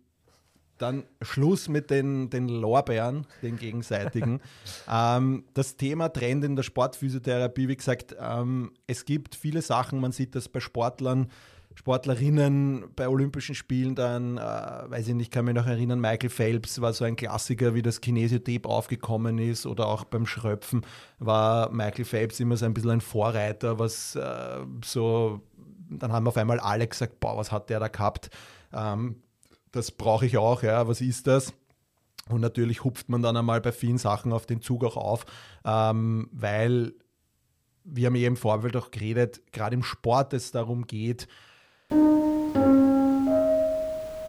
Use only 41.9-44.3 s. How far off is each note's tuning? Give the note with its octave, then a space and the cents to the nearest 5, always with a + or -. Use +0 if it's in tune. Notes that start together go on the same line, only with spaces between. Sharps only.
D#4 -30
C#4 -40
D#5 +25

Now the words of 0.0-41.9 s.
Dann Schluss mit den, den Lorbeeren, den gegenseitigen. ähm, das Thema Trend in der Sportphysiotherapie, wie gesagt, ähm, es gibt viele Sachen, man sieht das bei Sportlern, Sportlerinnen bei Olympischen Spielen dann, äh, weiß ich nicht, kann mich noch erinnern, Michael Phelps war so ein Klassiker, wie das Kinesiotep aufgekommen ist oder auch beim Schröpfen war Michael Phelps immer so ein bisschen ein Vorreiter, was äh, so, dann haben auf einmal alle gesagt, boah, was hat der da gehabt? Ähm, das brauche ich auch, ja, was ist das? Und natürlich hupft man dann einmal bei vielen Sachen auf den Zug auch auf, ähm, weil wir haben ja im Vorfeld auch geredet, gerade im Sport es darum geht,